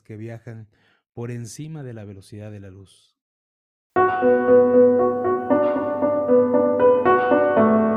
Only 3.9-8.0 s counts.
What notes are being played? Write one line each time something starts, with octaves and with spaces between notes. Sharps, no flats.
F#4
B3
B3
B3
F#4
F#4
D4
D4
D4
B3
D4
B4
F#4
D4
A3